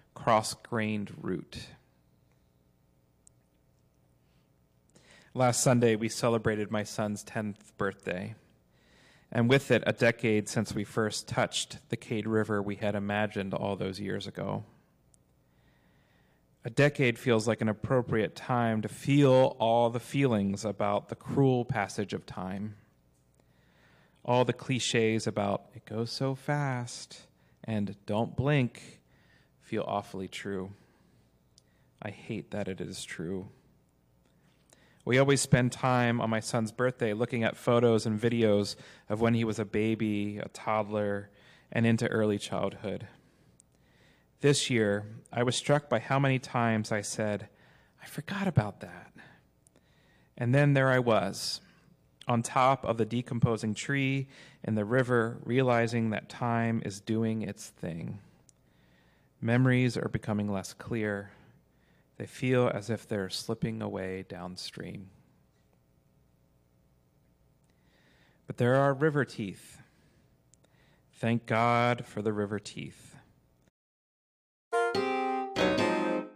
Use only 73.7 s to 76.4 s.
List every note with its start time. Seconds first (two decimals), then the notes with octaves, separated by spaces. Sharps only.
74.72 F4 A#4
74.95 C4 G4 G#4
75.56 D2 G2 B2 F#3 D#4 C#5
75.78 F3 F#3 G#3 C4 D#4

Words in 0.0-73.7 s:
cross grained root. Last Sunday, we celebrated my son's 10th birthday. and with it, a decade since we first touched the Cade River we had imagined all those years ago. A decade feels like an appropriate time to feel all the feelings about the cruel passage of time. All the cliches about it goes so fast and don't blink feel awfully true. I hate that it is true. We always spend time on my son's birthday looking at photos and videos of when he was a baby, a toddler, and into early childhood. This year, I was struck by how many times I said, I forgot about that. And then there I was, on top of the decomposing tree in the river, realizing that time is doing its thing. Memories are becoming less clear they feel as if they're slipping away downstream. But there are river teeth. Thank God for the river teeth.